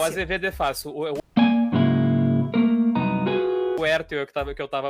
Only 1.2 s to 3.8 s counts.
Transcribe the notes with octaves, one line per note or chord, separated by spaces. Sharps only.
A#3 D5 G#5
G#2 C#3 F#3 G#3 A#3 E4
A3 A#3 A#4
C2 F#2 B3 D#4 A#5
F4 F#4 G#4 B4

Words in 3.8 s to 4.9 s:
o Hertel é que, tava, que eu estava